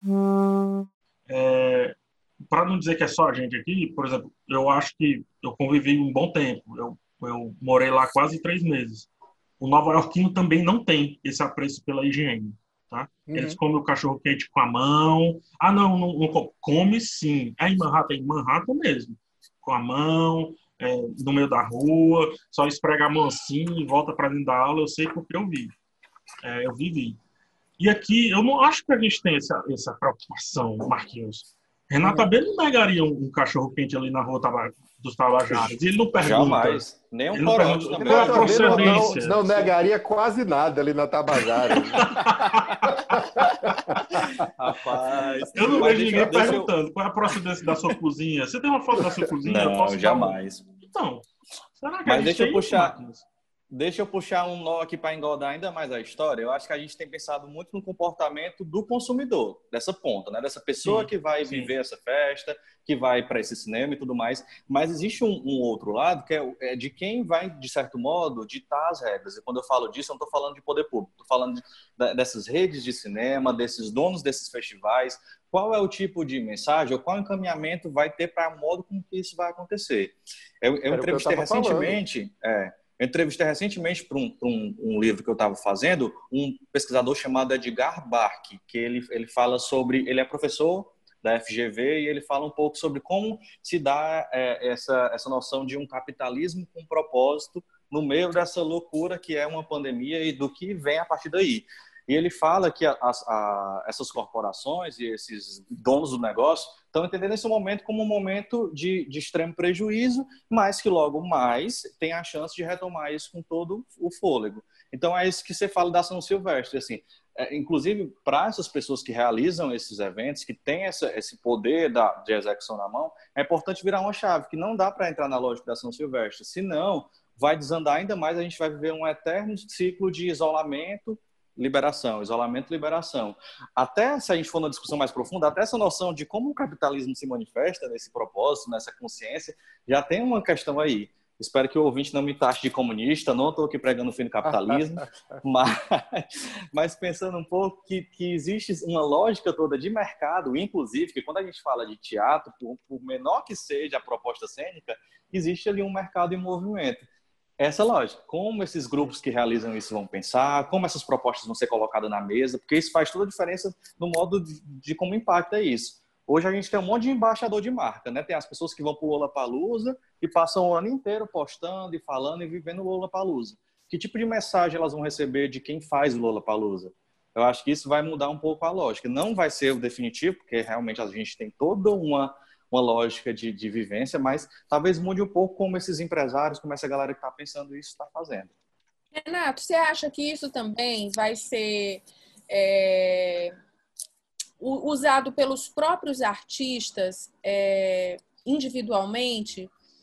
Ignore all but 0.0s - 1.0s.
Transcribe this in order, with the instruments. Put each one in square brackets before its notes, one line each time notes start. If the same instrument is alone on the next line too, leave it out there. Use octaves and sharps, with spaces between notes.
[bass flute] G3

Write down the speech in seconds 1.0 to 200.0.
É, para não dizer que é só a gente aqui, por exemplo, eu acho que eu convivi um bom tempo. Eu, eu morei lá quase três meses. O nova iorquino também não tem esse apreço pela higiene. Tá? Uhum. Eles comem o cachorro quente com a mão. Ah, não, não, não come sim. É em Manhattan, em Manhattan mesmo. Com a mão, é, no meio da rua, só esfrega a mão assim e volta para dentro da aula. Eu sei porque eu vi. É, eu vivi. E aqui, eu não acho que a gente tem essa, essa preocupação, Marquinhos. Renata B não negaria um, um cachorro quente ali na rua dos Tabajaras. Ele não pergunta. Jamais. Nem um corote também. Procedência? Não, não, negaria quase nada ali na Tabajara. Rapaz. Eu não vejo ninguém perguntando eu... qual é a procedência da sua cozinha. Você tem uma foto da sua cozinha? Não, jamais. Então, será que Mas deixa eu puxar. Deixa eu puxar um nó aqui para engordar ainda mais a história. Eu acho que a gente tem pensado muito no comportamento do consumidor, dessa ponta, né? dessa pessoa sim, que vai sim. viver essa festa, que vai para esse cinema e tudo mais. Mas existe um, um outro lado que é, é, de quem vai, de certo modo, ditar as regras. E quando eu falo disso, eu não estou falando de poder público, estou falando de, dessas redes de cinema, desses donos desses festivais. Qual é o tipo de mensagem ou qual encaminhamento vai ter para o modo como que isso vai acontecer? Eu, eu entrevistei eu recentemente. É, eu entrevistei recentemente para um, um, um, livro que eu estava fazendo um pesquisador chamado Edgar Bark, que ele, ele fala sobre. Ele é professor da FGV e ele fala um pouco sobre como se dá é, essa, essa noção de um capitalismo com propósito no meio dessa loucura que é uma pandemia e do que vem a partir daí. E ele fala que a, a, essas corporações e esses donos do negócio estão entendendo esse momento como um momento de, de, extremo prejuízo, mas que logo mais tem a chance de retomar isso com todo o fôlego. Então é isso que você fala da São Silvestre, assim, é, inclusive para essas pessoas que realizam esses eventos, que têm essa, esse poder da, de execução na mão, é importante virar uma chave, que não dá para entrar na lógica da São Silvestre, senão vai desandar ainda mais, a gente vai viver um eterno ciclo de isolamento, liberação, isolamento, liberação. Até se a gente for numa discussão mais profunda, até essa noção de como o capitalismo se manifesta nesse propósito, nessa consciência, já tem uma questão aí. Espero que o ouvinte não me taxe de comunista, não estou aqui pregando o fim do capitalismo, mas, mas, pensando um pouco que, que existe uma lógica toda de mercado, inclusive, que quando a gente fala de teatro, por, por menor que seja a proposta cênica, existe ali um mercado em movimento essa lógica. Como esses grupos que realizam isso vão pensar, como essas propostas vão ser colocadas na mesa, porque isso faz toda a diferença no modo de, de como impacta isso. Hoje a gente tem um monte de embaixador de marca, né? Tem as pessoas que vão para o Lollapalooza e passam o ano inteiro postando e falando e vivendo o Lollapalooza. Que tipo de mensagem elas vão receber de quem faz o Lollapalooza? Eu acho que isso vai mudar um pouco a lógica. Não vai ser o definitivo, porque realmente a gente tem toda uma uma lógica de, de vivência, mas talvez mude um pouco como esses empresários, como essa galera que está pensando isso está fazendo. Renato, você acha que isso também vai ser é, usado pelos próprios artistas é, individualmente